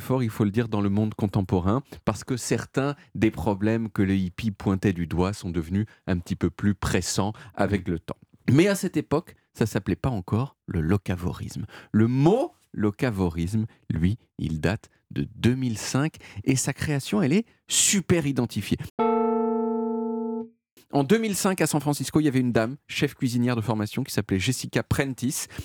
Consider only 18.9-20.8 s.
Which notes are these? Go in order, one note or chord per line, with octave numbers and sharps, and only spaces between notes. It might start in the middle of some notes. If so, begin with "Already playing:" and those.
A#3 A4